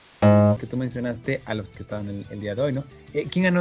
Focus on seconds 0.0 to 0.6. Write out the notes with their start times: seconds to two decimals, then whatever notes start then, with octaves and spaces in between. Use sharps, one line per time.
0.22 G#2